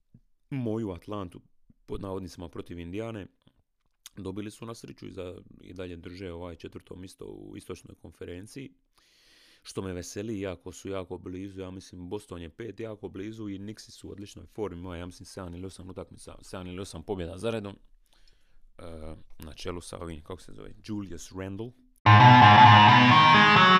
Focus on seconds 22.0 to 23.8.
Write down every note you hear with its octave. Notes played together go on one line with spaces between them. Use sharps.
G#2
B2
G#2
B2
G#2
B2
D#3
G#3
F#3